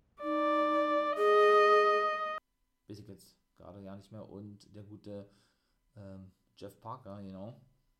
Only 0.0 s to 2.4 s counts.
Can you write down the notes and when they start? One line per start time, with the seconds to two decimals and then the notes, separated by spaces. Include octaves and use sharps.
0.23 D#4 D5
1.18 G#4 D#5